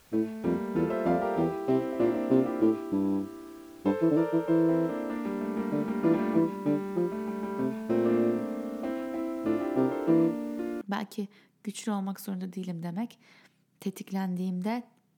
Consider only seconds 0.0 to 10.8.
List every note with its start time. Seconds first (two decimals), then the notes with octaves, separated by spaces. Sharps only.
0.12 A2 A3
0.44 F2 G3 A#3
0.75 E2 F4 A4
0.90 C5 E5
1.05 F2 D5 F5
1.21 G4 A#4
1.37 E2 E4 G4
1.68 C3 C4 E4
1.93 E4
1.99 A#2 A#3 D4
2.14 C4 E4
2.30 C3 D4 F4
2.46 E4 G4
2.61 A2 E4 G4
2.92 G2
3.85 G2 A4 C5
4.01 E3
4.11 D3
4.17 E3 A#4 D5
4.33 E3
4.48 E3 A4 C5
4.68 C4 E4
4.89 A#3 D4
5.10 A#3 D4
5.25 G3
5.41 A3
5.57 G3 A#3
5.72 D3 A3
5.88 G3 A#3
6.03 E3 D4 F4
6.14 G3
6.19 A3
6.34 E3 G3
6.65 D3 G3
6.96 F3 G3
7.12 A3
7.27 G3
7.43 G3
7.58 C3 A3
7.89 A#2 A3 C4
8.05 A#3 D4
8.83 C4 E4
9.14 C4 E4
9.45 A2 D4 F4
9.61 E4 G4
9.76 C3 G4 A#4
9.91 A4 C5
10.07 E3 A#3 D4
10.59 F4